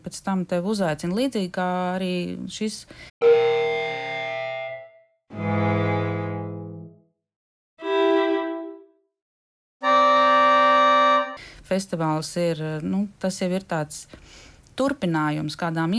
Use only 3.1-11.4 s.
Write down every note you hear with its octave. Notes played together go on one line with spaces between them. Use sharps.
A#4 E5 G5
G#2 E3 G#3
E4 G4
C4 D5 A#5